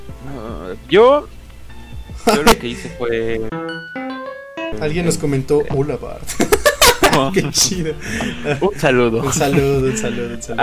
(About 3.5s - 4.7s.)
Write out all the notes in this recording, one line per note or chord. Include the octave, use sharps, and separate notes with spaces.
E3
F#6
C4
C5
C#5
E4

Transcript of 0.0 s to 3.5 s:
Ah, yo, yo lo que hice fue...